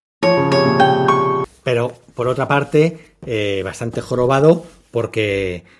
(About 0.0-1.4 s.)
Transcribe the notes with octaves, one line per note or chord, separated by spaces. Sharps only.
F3 C#5
C#3
C3 C#5
A#2
C3 G5
C#6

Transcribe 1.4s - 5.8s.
pero por otra parte, eh, bastante jorobado porque